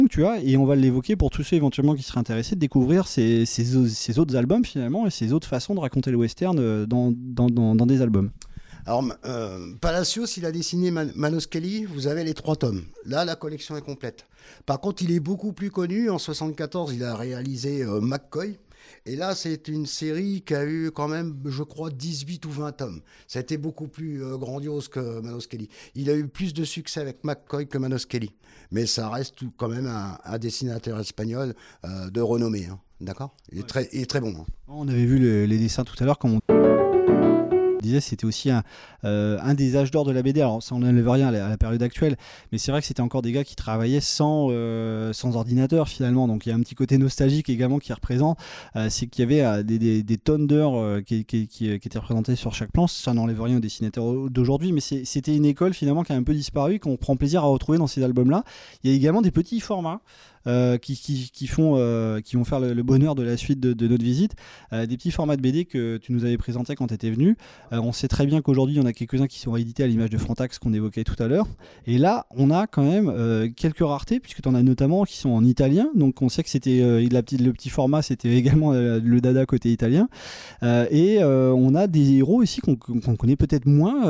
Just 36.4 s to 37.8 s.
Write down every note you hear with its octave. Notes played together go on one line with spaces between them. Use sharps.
B2 F#3 A3 D4 A4
C#5
G4
F#4
B2 F#3 A3 D4 F#4
E4
F#4